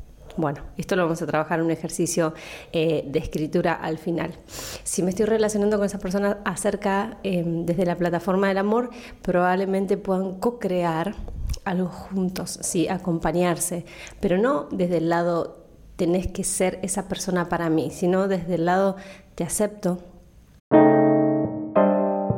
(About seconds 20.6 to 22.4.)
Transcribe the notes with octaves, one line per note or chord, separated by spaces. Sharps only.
C#3 A3 D#4 G5
G3 D4 C5 D#5 E5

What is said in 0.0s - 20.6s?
Bueno, esto lo vamos a trabajar en un ejercicio eh, de escritura al final. Si me estoy relacionando con esa persona acerca em, desde la plataforma del amor, probablemente puedan co-crear algo juntos, sí, acompañarse, pero no desde el lado tenés que ser esa persona para mí, sino desde el lado te acepto,